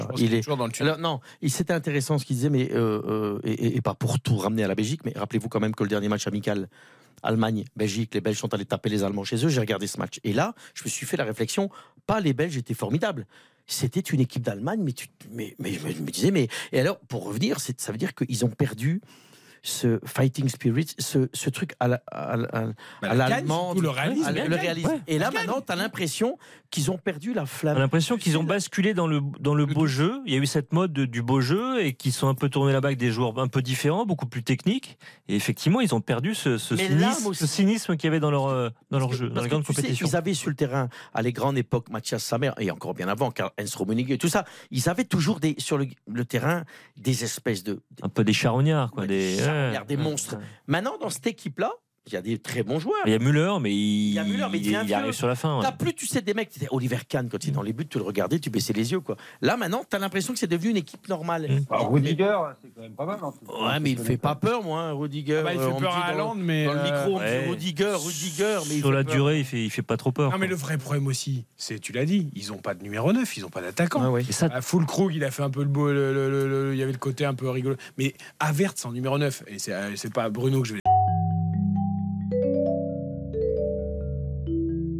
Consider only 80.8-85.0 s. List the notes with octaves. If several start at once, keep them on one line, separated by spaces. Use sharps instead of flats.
G2 F#5
E3
E3
G3
G3 G5
G3
G3
B4
C#4 C#5
D5
E3 E5
C#3
D2
D2 A4
B4
C#5
G3 D5
D2
C#3
D2
E4
E3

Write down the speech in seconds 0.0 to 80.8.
pense qu'il Il est dans le tunnel. Alors non, il c'était intéressant ce qu'il disait, mais euh, euh, et, pas pour tout ramener à la Belgique, mais rappelez-vous quand même que le dernier match amical Allemagne, Belgique, les Belges sont allés taper les Allemands chez eux. J'ai regardé ce match et là, je me suis fait la réflexion. Pas les Belges étaient formidables. C'était une équipe d'Allemagne, mais, tu, mais, mais je me- disais, mais et alors pour revenir, ça veut dire qu'ils ont perdu ce fighting spirit, ce, ce truc à la- à la- à- Bah, le réalisme. à la- La le réalisme. ouais. Et là maintenant, tu as l'impression qu'ils ont perdu la flamme. a l'impression qu'ils ont basculé dans le, dans le beau jeu. Il y a eu cette mode de- du beau jeu et qu'ils sont un peu tournés là-bas avec des joueurs un peu différents, beaucoup plus techniques. Et effectivement, ils ont perdu ce, ce cynisme, ce cynisme qu'il y avait dans leur, euh, dans leur jeu, dans Parce les grandes tu sais, ils avaient sur le terrain, à les grandes époques, Mathias Samer, et encore bien avant, Karl Heinz Rummenigge, et tout ça, ils avaient toujours des, sur le, le terrain des espèces de. Un peu des charognards, quoi. Ouais, des, des charognards, ouais. des monstres. Maintenant, dans cette équipe-là, il y a des très bons joueurs. Il y a Müller, mais il, Il y a Müller, mais il il, arrive sur la fin. ouais. Plus, tu sais, des mecs, Oliver Kahn, quand il est dans les buts, tu le regardais, tu baissais les yeux, quoi. Là, maintenant, t'as l'impression que c'est devenu une équipe normale. Mm. Rudiger, c'est quand même pas mal. hein. Ouais, mais il fait pas peur, moi, hein, Rudiger. Ah bah, il Euh, fait peur à Haaland, mais. Dans le micro, on me dit ouais. Rudiger, Rudiger, mais il Sur fait la peur. durée, il fait, il fait pas trop peur. Non, mais quoi. le vrai problème aussi, c'est, tu l'as dit, ils ont pas de numéro 9, ils ont pas d'attaquant. Ouais, ouais. Ça, À Full Krug, il a fait un peu le beau. le- le- le- le- il y avait le côté un peu rigolo. Mais Averts en numéro 9, et c'est, euh, c'est pas à Bruno que je vais